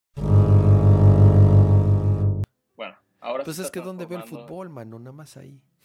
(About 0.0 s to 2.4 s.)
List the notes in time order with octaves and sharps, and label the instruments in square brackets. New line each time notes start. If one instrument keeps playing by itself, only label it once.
[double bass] G1 G#2